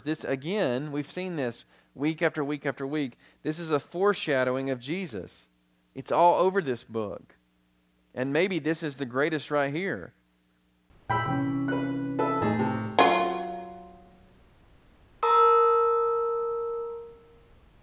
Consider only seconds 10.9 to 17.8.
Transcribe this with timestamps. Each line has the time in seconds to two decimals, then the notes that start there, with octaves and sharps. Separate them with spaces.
11.10 A#2 G5 B5 E6
11.25 C3 E3 C#4
11.68 B4 F#6
12.19 A4 B4 E5
12.42 A2 A3 D#4 G#4 A5
12.59 C3
12.99 F#3 F4
15.23 A#4 A5 A#5 C6 D#6 E6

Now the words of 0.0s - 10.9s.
This, again, we've seen this week after week after week. This is a foreshadowing of Jesus. It's all over this book. And maybe this is the greatest right here